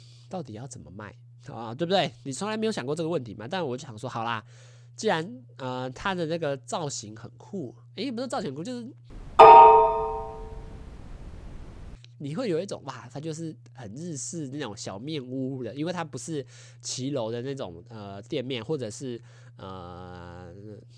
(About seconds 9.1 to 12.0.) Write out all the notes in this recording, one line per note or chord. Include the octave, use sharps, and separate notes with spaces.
A4 E5 G5 A#5 C6 D#6